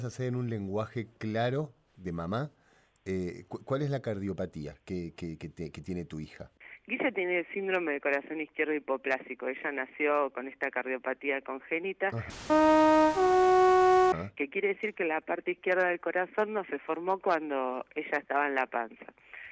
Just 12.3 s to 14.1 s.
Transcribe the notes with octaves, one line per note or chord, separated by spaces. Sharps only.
D#4
F#4